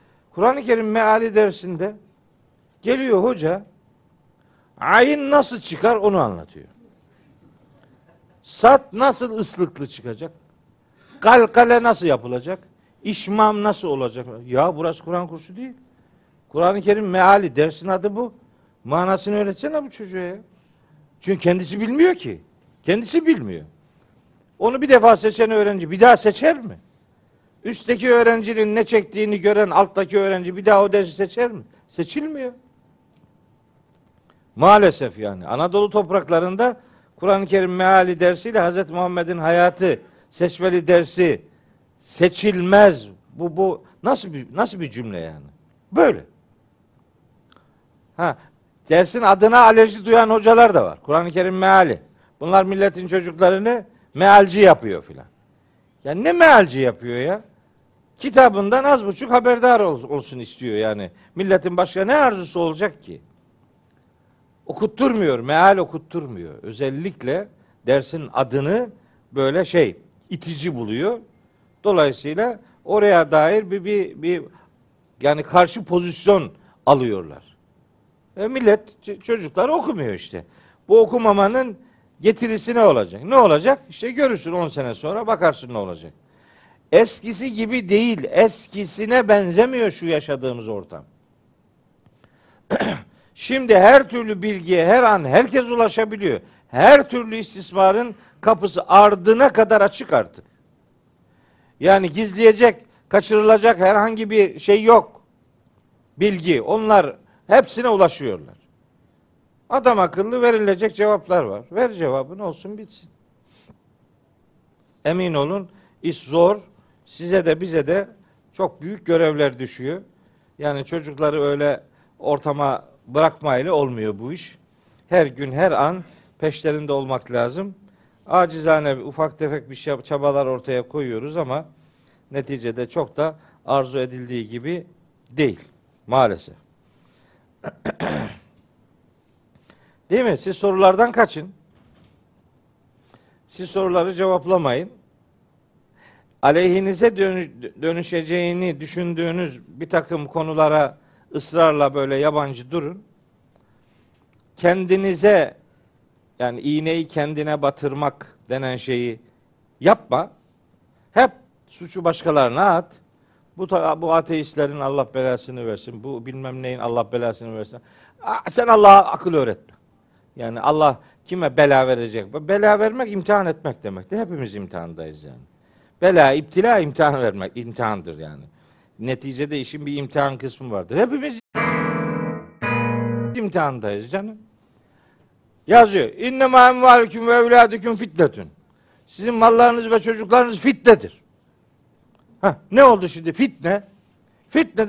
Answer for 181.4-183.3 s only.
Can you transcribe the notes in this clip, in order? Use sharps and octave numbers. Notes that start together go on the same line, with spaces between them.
E2 D3 E3 G#3 A#3 E4
A#2 G#3 B4